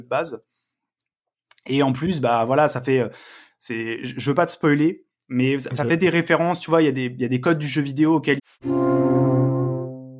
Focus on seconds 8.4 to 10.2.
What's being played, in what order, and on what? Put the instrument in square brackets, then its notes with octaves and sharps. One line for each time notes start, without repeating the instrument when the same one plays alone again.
[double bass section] C3 [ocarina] C#4 [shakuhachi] F4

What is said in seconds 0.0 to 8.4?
de base. Et en plus, bah voilà, ça fait c'est je veux pas te spoiler, mais ça, fait des références. Tu vois, il y a des il y a des codes du jeu vidéo auxquels